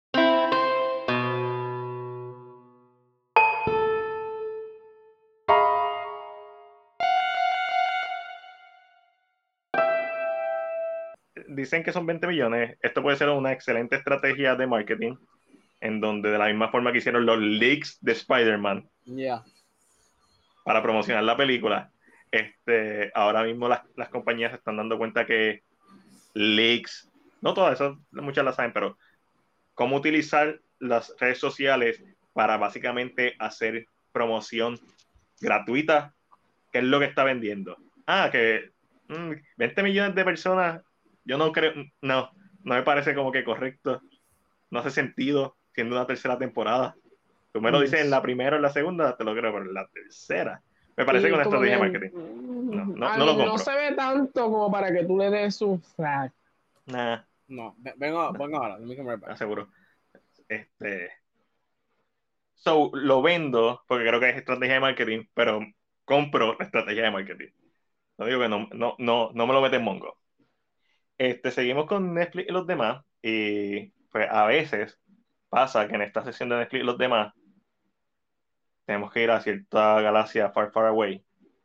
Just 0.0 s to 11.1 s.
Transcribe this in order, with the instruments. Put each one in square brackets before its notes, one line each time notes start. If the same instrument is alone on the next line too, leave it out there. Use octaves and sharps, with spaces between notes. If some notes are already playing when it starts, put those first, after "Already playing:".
[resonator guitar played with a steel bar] C4 E4
C5
B2
[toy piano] A5
[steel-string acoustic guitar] A4
[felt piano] G#4 D#5 F5 A#5 B5 C#6
[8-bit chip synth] F5 F#5
[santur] E5 G5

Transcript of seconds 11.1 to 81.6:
dicen que son 20 millones. Esto puede ser una excelente estrategia de marketing, en donde de la misma forma que hicieron los leaks de Spider-Man Yeah. para promocionar la película, este, ahora mismo las, las compañías se están dando cuenta que leaks, no todas esas, muchas las saben, pero cómo utilizar las redes sociales para básicamente hacer promoción gratuita, que es lo que está vendiendo. Ah, que mm, 20 millones de personas, yo no creo, no, no me parece como que correcto, no hace sentido siendo una tercera temporada. Tú me lo dices en la primera o en la segunda, te lo creo, pero en la tercera. Me parece Sí, que una estrategia de marketing. mm, No, no- lo compro. se ve tanto como para que tú le des un flag. Nah, No, ve- vengo, vengo ahora. Let me come right back. aseguro. Este. So, lo vendo porque creo que es estrategia de marketing, pero compro la estrategia de marketing. No digo que no, no, no, no me lo mete en Mongo. Este, seguimos con Netflix y los demás. Y pues a veces pasa que en esta sesión de Netflix y los demás tenemos que ir a cierta galaxia far, far away